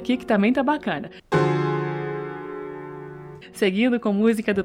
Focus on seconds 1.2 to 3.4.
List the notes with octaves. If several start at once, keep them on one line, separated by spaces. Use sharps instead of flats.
D3 F3 F#4 G#4 C5